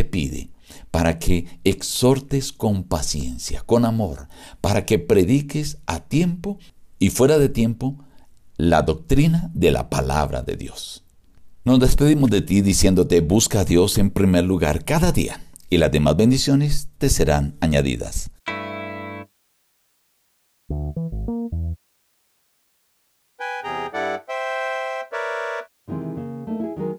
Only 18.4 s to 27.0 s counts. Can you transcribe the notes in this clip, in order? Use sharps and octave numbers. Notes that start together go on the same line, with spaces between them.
G2 A3 E4
D2
E3
G#1
A#3
E2
B4 G5 G#5
E2 C3 G#4 G5 A#5
G2 G3 E4 A4 D5 F#5
C5 E5 G5
A#4 B4 C#5 D5 E5
C3 D#3 E3 G#3 C4
C#3 A#3
A3 A#3 D#4
E4 G#4
D#3 F#3 G#3 A#4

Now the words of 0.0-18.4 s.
pide para que exhortes con paciencia, con amor, para que prediques a tiempo y fuera de tiempo la doctrina de la palabra de Dios. Nos despedimos de ti diciéndote busca a Dios en primer lugar cada día y las demás bendiciones te serán añadidas.